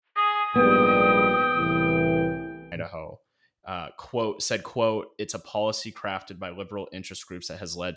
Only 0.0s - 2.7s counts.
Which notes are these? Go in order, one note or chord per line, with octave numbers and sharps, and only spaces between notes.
G#4 D#6
A#1 G#2 G3 B3 G5
C2 A2 E3